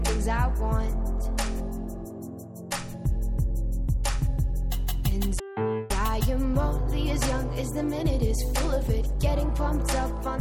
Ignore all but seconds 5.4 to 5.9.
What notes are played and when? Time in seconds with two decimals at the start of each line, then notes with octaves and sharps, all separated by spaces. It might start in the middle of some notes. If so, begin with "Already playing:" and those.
Already playing: G4
5.57 A2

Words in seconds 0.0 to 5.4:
things I want. And